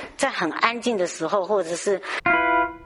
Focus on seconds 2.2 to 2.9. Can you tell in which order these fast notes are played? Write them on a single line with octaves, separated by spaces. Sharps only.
F4 E4 B4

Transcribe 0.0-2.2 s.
在很安静的时候，或者是